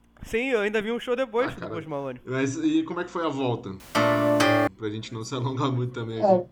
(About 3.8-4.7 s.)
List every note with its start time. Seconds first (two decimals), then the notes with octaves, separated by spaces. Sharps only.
3.95 A#2 A3 D4
4.40 A2 G4 G#4 G5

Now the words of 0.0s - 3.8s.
Sim, eu ainda vi um show depois Ah, do. Post Malone. Mas e como é que foi a volta?